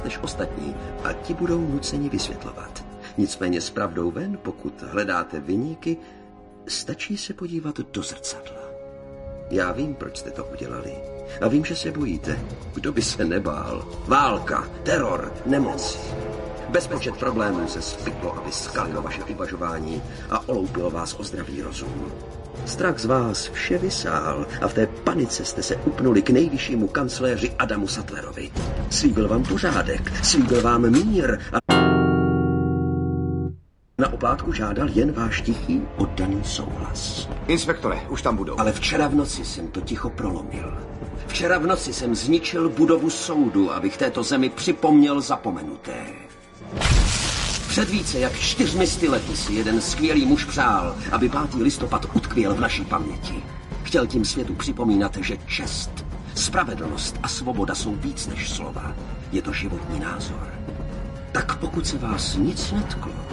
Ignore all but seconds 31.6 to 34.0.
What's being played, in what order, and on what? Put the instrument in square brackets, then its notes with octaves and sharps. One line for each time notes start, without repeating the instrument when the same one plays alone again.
[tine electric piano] F2 C3 D#3 F#4 F6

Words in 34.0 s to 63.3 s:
na oplátku žádal jen váš tichý oddaný souhlas. Inspektore, už tam budou. Ale včera v noci jsem to ticho prolomil. Včera v noci jsem zničil budovu soudu, abych této zemi připomněl zapomenuté. Před více jak čtyřmi lety si jeden skvělý muž přál, aby 5. listopad utkvěl v naší paměti. Chtěl tím světu připomínat, že čest, spravedlnost a svoboda jsou víc než slova. Je to životní názor. Tak pokud se vás nic netklo,